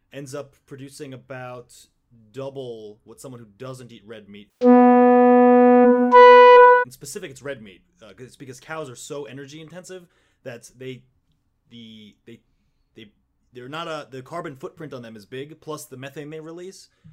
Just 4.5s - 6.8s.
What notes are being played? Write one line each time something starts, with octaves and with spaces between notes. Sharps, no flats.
B3
B4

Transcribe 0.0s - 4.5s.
ends up producing about double what someone who doesn't eat red meat.